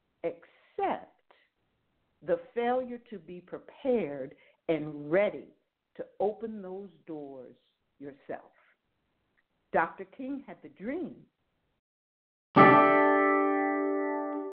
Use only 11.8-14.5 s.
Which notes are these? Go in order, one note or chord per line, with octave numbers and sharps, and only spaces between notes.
D4 G4 A4 E5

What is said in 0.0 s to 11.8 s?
except the failure to be prepared and ready to open those doors yourself. Dr. King had the dream,